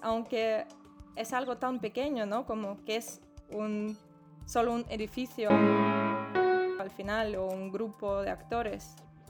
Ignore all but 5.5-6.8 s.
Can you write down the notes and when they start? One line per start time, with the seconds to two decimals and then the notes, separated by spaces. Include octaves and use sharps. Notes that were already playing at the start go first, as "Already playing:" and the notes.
Already playing: A2 G#3 C#4
6.35 F#4